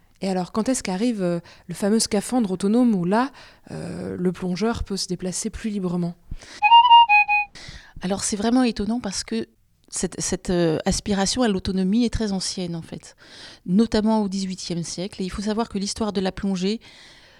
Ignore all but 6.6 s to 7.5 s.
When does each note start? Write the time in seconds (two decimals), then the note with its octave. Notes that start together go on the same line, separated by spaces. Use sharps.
6.62 G#5
6.69 A#5
6.82 B5
6.88 A#5
7.08 G#5
7.27 G#5